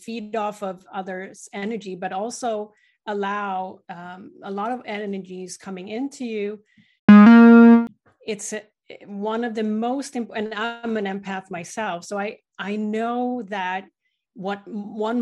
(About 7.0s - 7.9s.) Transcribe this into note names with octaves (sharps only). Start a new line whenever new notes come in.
G#3
A#3